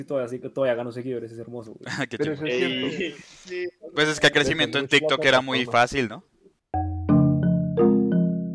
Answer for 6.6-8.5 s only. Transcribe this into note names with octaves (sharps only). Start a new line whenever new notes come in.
F2
C#3 F3 A3 D4
F3
G#3 C4 F4 A#4
F3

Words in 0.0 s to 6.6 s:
y todavía, así que todavía gano seguidores, es hermoso. Pero eso es cierto. Sí, Pues es que el crecimiento en TikTok era muy fácil, ¿no?